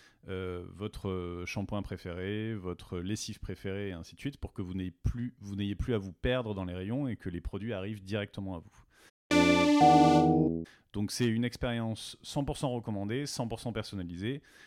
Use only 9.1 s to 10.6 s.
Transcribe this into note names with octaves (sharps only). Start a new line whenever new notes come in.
F2 D4 D6
E2 D#3 F#5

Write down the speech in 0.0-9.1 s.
euh, votre shampoing préféré, votre lessive préférée, et ainsi de suite, pour que vous n'ayez plus, plus à vous perdre dans les rayons et que les produits arrivent directement à vous.